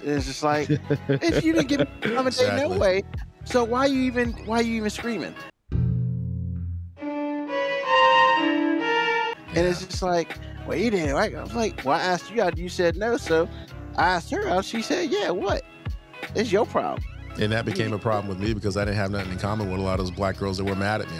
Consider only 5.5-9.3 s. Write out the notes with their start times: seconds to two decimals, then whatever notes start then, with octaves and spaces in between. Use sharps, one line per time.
5.72 F2 B2
6.98 D4
7.48 B4 C#5
7.85 C5 A#5
8.37 D4 E4
8.79 A#4 A5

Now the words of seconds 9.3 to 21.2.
And it's just like, well, you didn't. Right? I was like, well, I asked you out, you said no. So I asked her out. She said, yeah. What? It's your problem. And that became a problem with me because I didn't have nothing in common with a lot of those black girls that were mad at me.